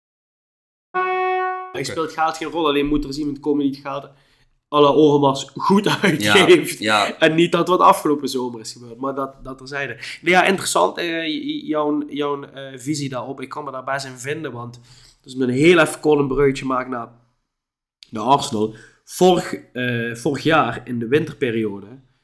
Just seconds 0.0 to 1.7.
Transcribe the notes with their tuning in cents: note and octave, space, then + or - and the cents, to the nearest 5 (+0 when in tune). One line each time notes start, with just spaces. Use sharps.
F#4 +5